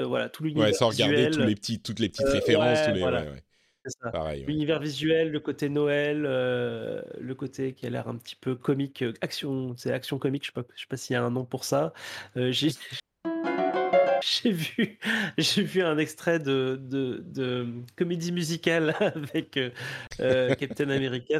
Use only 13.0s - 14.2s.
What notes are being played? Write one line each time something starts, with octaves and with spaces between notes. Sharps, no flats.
E4
C#4 F4 B4 F5
D4 F#4 E5
F#4 C5
A4 C#5 F5
C5 C#5 F5 G5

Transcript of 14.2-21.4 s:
vu, j'ai vu un extrait de, de, de comédie musicale avec euh, Captain America.